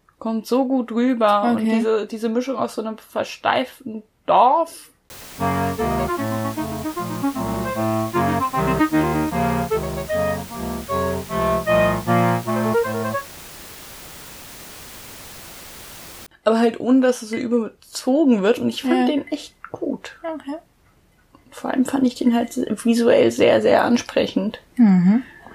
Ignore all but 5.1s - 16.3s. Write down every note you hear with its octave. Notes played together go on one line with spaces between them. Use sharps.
F#2 C#3 F#3 A#3
C#2 C3 D#3 A#3 A4
D#5
C#5
F4
A2 A3 C#4
C4
C#4
F2 C#3 A3 D#4
D#4
D#4
A#2 F3 A3 F4
D#4
C#4
C2 A#2 F#3 A3 C4
C4
F#4
C5
A2 A3
F#2 C#3 F#3 A#3 F4
D#4
C4
C2 C3 D#3 F#3 C4
C4
D#4
D#2 D#3 A#3 D#4
F4
D#4
D#2 C#3 F3 A#3
C#2 C3 D#3 A4
C#5
C#5
F2 C#3 F#3 A#3 D#5
C#2 C3 F3 A#3
F2 C3 F#3 C#5
C#2 C3 F3 A3
C2 A#2 F3 A3 D#5
A#2 F3 A#3
A#2 A3
C5
A4
A#4
A2 A3 C5
A#4
C5
C#5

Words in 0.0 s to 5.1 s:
kommt so gut rüber und Okay. diese, diese Mischung aus so einem versteiften Dorf,